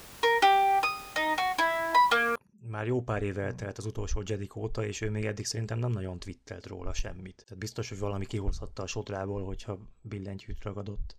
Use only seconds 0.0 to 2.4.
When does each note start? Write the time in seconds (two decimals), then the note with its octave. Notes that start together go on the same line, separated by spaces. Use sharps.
0.23 A#4
0.42 G4
0.83 D#6
1.16 D#4
1.38 F#4
1.58 E4
1.95 B5
2.11 A#3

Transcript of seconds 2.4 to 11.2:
már jó pár éve eltelt az utolsó Jedik óta, és ő még eddig szerintem nem nagyon twittelt róla semmit. Tehát biztos, hogy valami kihozhatta a sotrából, hogyha billentyűt ragadott.